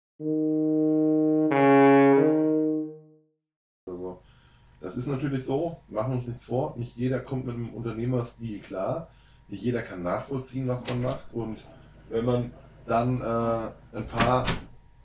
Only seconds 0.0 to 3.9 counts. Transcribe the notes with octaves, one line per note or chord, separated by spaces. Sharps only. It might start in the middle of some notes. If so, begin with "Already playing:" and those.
D#3
C#3
D#3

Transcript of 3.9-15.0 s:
Also das ist natürlich so, machen uns nichts vor, nicht jeder kommt mit einem Unternehmerstil klar, nicht jeder kann nachvollziehen, was man macht. Und wenn man dann äh, ein paar,